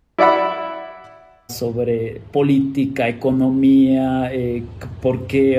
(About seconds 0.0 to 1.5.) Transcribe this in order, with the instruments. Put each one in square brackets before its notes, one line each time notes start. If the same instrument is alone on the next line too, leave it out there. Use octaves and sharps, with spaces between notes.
[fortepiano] E4 D5 E5 F#5 B5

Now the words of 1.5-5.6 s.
sobre política, economía, eh, por, qué